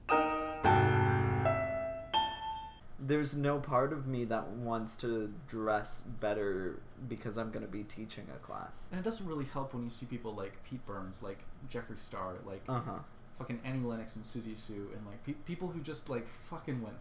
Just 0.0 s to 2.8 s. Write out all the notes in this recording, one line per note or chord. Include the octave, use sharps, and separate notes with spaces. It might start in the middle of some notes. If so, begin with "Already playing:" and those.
D#4 A#4 G5 D#6 E7
F1 G#2 F#4 G5 A5
E5
A5 G7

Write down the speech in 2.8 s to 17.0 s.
there's no part of me that wants to dress better because i'm going to be teaching a class. And it doesn't really help when you see people like pete burns like jeffree star like uh-huh. fucking annie lennox and Siouxsie Sioux and like pe- people who just like fucking went